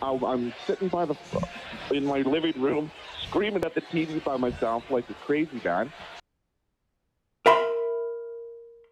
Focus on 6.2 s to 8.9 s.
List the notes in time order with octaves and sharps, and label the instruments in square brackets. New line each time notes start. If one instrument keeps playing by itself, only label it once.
[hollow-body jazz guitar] A#4 E5 B5 C6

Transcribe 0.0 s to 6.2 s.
I- I'm sitting by the in my living room, screaming at the TV by myself like a crazy man.